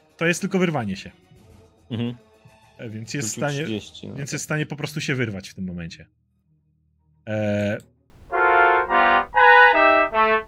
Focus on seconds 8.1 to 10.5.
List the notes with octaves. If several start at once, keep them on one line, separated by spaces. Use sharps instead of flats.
F4 F#4 A4 A#4 C5 F5
G3 B3 F4 G4 C5 A#5
B4 G#5 A#5
D#4 G4 E5
A3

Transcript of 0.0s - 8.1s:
To jest tylko wyrwanie się. Mhm. E, więc jest w stanie, 30, no. więc jest w stanie po prostu się wyrwać w tym momencie. E,